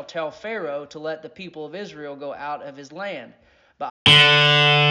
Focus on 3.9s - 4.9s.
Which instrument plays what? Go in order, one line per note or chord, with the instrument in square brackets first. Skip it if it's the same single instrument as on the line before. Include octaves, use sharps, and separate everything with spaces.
[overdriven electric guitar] D3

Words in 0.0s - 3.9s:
tell Pharaoh to let the people of Israel go out of his land. But